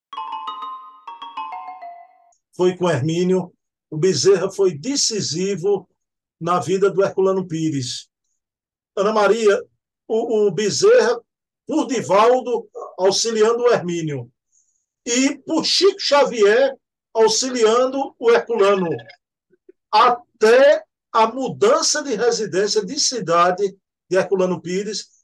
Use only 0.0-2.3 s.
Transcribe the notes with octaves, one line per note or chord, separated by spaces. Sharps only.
C#6
A5 C6
A#5
A5 C6
C6 D#6
C6 D#6
A#5 C#6
A#5 C#6
A5 C6
F#5 A#5
F#5
F5